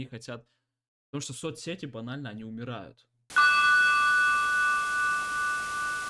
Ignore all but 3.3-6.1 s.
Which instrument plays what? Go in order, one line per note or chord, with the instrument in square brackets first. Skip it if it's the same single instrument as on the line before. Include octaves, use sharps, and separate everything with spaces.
[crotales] D6 F#6